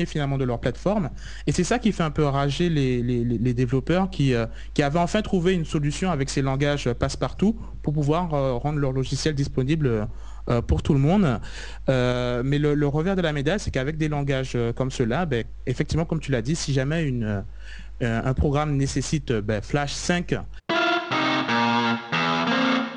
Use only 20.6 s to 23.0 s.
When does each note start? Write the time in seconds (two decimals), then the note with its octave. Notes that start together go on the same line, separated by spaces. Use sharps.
20.70 E4 F4
21.11 C3 D#4
21.49 A#2
22.13 E2
22.47 A#3 C4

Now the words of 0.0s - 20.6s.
finalement de leur plateforme. Et c'est ça qui fait un peu rager les, développeurs qui, euh, qui avaient enfin trouvé une solution avec ces langages passe-partout pour pouvoir euh, rendre leur logiciel disponible euh, pour tout le monde. Euh, mais le, revers de la médaille, c'est qu'avec des langages euh, comme cela, ben, effectivement, comme tu l'as dit, si jamais un programme nécessite ben, Flash 5